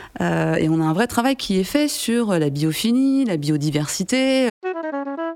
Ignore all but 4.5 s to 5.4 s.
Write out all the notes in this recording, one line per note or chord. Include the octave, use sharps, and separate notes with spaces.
F#4
E4
D#4
C#4
C#4
E4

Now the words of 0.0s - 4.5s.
Euh, et on a un vrai travail qui est fait sur la biophilie, la biodiversité,